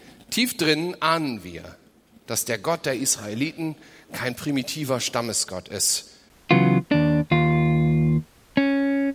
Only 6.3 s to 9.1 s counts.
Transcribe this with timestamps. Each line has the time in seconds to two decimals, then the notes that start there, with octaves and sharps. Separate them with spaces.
6.51 C#3 E3 F#3 B3 F4
6.91 D#2 D4
7.31 D#2 F4
8.57 C#4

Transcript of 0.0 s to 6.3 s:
Tief drin ahnen wir, dass der Gott der Israeliten kein primitiver Stammesgott ist,